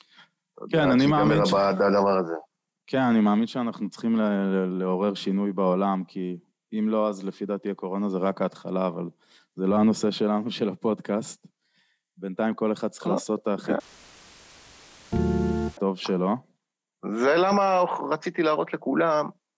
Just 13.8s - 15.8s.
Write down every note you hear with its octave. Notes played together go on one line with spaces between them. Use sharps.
D#2 A#2 F#3 A3 F4